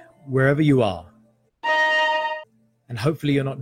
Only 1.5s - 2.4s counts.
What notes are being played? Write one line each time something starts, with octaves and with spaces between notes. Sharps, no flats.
D#5 A#5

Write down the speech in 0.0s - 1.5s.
wherever you are.